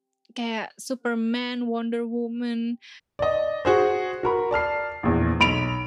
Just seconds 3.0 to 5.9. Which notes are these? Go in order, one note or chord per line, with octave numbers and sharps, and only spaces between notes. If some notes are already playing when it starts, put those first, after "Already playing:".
D5 D#5
F#4 G#4 C5
F#4 A#4 B5
D5 A5 F6 C7
A#1 E2
B1 B5 D7 F7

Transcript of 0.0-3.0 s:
kayak Superman, Wonder Woman,